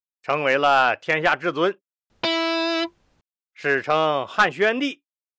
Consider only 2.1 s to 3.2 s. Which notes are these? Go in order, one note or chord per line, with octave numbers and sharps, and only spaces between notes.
E4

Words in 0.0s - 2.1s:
成为了天下至尊，